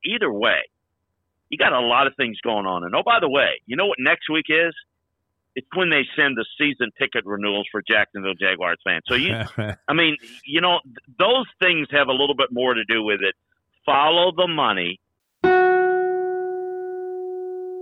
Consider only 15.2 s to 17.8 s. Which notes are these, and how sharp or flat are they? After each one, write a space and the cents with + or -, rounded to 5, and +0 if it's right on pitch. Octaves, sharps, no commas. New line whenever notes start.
F#4 -10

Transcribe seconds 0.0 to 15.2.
Either way, you got a lot of things going on. And oh, by the way, you know what next week is? It's when they send the season ticket renewals for Jacksonville Jaguars fans. So you, I mean, you know, th- those things have a little bit more to do with it. Follow the money,